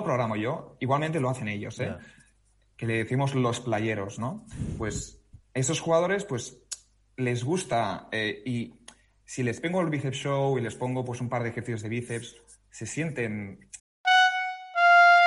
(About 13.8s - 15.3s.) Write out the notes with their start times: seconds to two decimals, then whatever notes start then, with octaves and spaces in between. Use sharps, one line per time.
14.06 F#5
14.76 F5